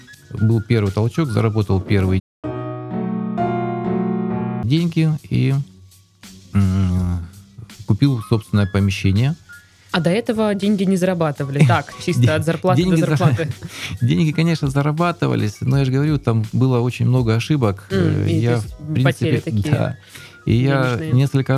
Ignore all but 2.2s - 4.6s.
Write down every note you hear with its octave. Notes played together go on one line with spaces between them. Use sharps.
B2 D#4
F#3 A3
B2 F4
F#3 A3
B2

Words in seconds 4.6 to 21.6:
деньги и купил собственное помещение– а до этого деньги не зарабатывали. Так, чисто от зарплаты деньги до зарплаты. За... Деньги, конечно, зарабатывались, но я же говорю, там было очень много ошибок. Mm, я, в принципе, такие. Да. И я несколько